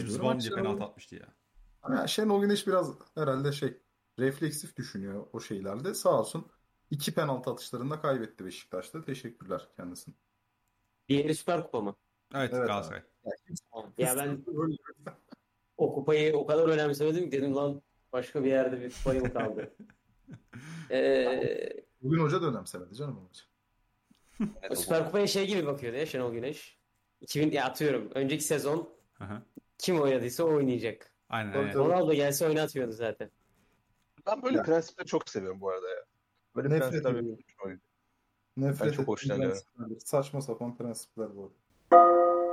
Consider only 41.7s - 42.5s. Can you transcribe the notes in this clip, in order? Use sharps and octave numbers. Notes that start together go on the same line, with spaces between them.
F4 C5 F5 D#6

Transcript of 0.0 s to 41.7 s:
ediyorum. Diye Şenol- penaltı atmıştı ya. Ama Şenol Güneş biraz herhalde şey refleksif düşünüyor o şeylerde. Sağ olsun iki penaltı atışlarında kaybetti Beşiktaş'ta. Teşekkürler kendisine. Diğeri Süper Kupa mı? Evet, Evet Galatasaray. Ya ben o kupayı o kadar önemsemedim ki dedim lan başka bir yerde bir kupayı mı kaldı? Ee, Bugün hoca da önemsemedi canım o maçı. Süper Kupa'ya şey gibi bakıyordu ya Şenol Güneş. 2000 ya atıyorum önceki sezon Hı hı. kim oynadıysa o oynayacak. Aynen Tabii, aynen. Ronaldo gelse oynatmıyordu zaten. Ben böyle Ya. prensipleri çok seviyorum bu arada ya. Böyle Nefret prensipler ediyorum. benim hoşuma gidiyor. Nefret Ben çok hoşlanıyorum. Saçma sapan prensipler bu. arada.